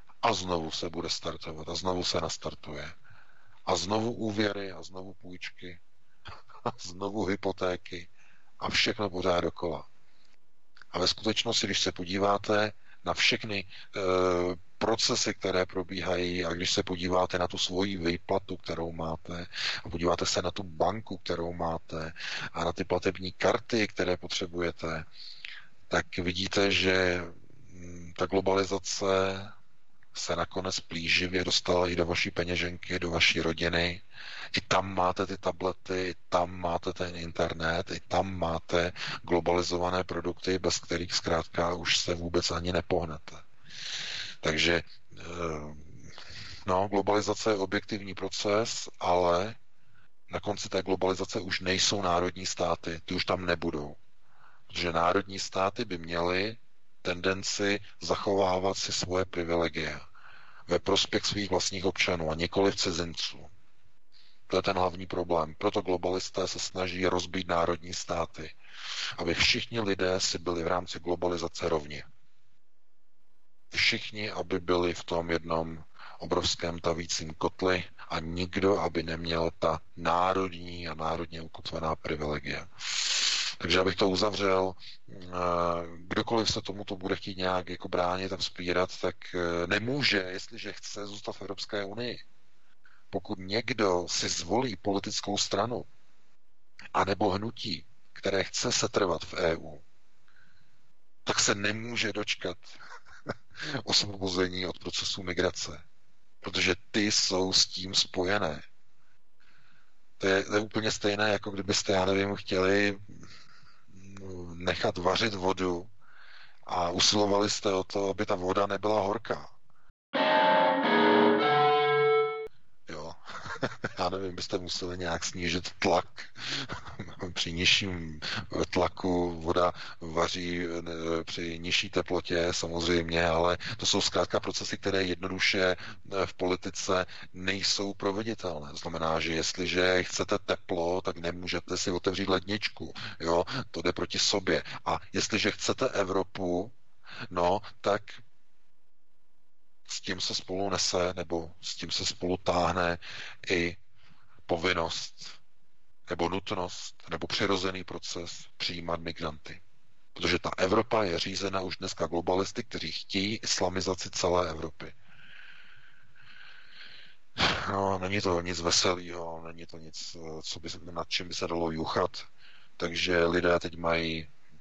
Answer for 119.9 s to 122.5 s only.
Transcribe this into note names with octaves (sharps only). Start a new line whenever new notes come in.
C#4 C5 D#5 A5
A#3 D#4 G#4 A4 B4 C#5
A4 F#5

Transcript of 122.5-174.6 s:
Jo. Já nevím, byste museli nějak snížit tlak. při nižším tlaku voda vaří při nižší teplotě samozřejmě, ale to jsou zkrátka procesy, které jednoduše eh, v politice nejsou proveditelné. Znamená, že jestliže chcete teplo, tak nemůžete si otevřít ledničku. Jo. To jde proti sobě. A jestliže chcete Evropu, no, tak s tím se spolu nese, nebo s tím se spolu táhne i povinnost, nebo nutnost, nebo přirozený proces přijímat migranty. Protože ta Evropa je řízena už dneska globalisty, kteří chtějí islamizaci celé Evropy. No, není to nic veselého, není to nic, co by, nad čím by se dalo juchat. Takže lidé teď mají